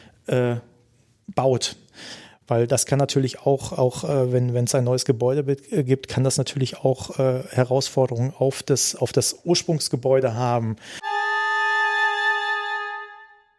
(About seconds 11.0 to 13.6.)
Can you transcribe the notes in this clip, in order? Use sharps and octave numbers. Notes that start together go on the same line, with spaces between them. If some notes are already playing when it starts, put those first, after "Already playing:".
G#4 A5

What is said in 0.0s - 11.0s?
äh, baut. Weil das kann natürlich auch, auch äh, wenn es ein neues Gebäude äh, gibt, kann das natürlich auch äh, Herausforderungen auf das, auf das Ursprungsgebäude haben.